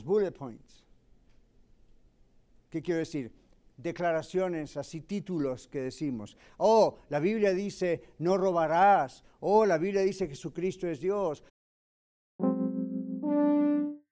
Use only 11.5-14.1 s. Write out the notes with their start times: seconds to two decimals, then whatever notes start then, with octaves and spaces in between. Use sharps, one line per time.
12.40 F#3 G#3 C4
13.23 D4